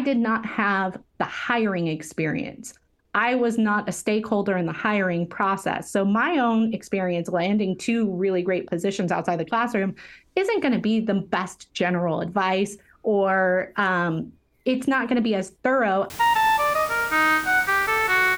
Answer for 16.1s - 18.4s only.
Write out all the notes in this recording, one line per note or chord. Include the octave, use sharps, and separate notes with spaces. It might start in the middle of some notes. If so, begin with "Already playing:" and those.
A#5
A5
D5
D#5
A#4
D#4
F#5
G4
A4
F#4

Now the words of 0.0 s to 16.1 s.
did not have the hiring experience. I was not a stakeholder in the hiring process. So my own experience landing two really great positions outside the classroom isn't going to be the best general advice, or um, it's not going to be as thorough